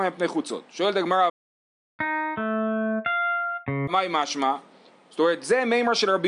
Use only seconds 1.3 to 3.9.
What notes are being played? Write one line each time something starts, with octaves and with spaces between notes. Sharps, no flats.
D#4
A3
F5
C#3